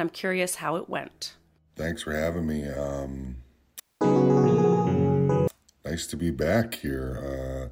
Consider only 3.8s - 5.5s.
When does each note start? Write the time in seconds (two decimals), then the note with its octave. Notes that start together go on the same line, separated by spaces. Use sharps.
4.01 C#3 F#3 B3 D#4 G#4 B4
4.16 F#4
4.30 G#4
4.37 F#4
4.44 A#2 F3 A#3 G#4
4.58 G#4
4.73 G#4
4.87 F#2 C#3 F#3
5.29 D#3 F#3 G#4 B4